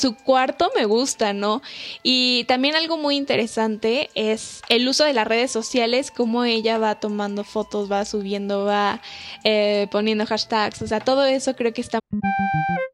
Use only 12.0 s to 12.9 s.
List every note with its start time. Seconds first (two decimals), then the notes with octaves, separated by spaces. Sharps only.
12.13 G#3
12.23 G3 G5
12.39 G3
12.54 D#3
12.69 F3
12.77 C5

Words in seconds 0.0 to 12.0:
su cuarto me gusta, ¿no? Y también algo muy interesante es el uso de las redes sociales, cómo ella va tomando fotos, va subiendo, va eh, poniendo hashtags, o sea, todo eso creo que está